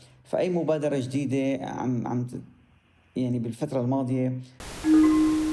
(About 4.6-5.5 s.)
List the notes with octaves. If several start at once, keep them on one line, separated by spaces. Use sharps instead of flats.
D#4
A4
F#4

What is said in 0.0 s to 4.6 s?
فأي مبادرة جديدة عم عم يعني بالفترة الماضية